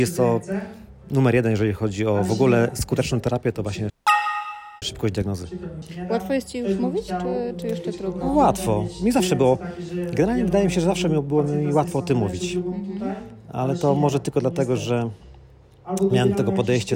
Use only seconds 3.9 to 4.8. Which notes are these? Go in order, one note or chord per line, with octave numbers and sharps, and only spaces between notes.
G#5 D#6 A#6 E7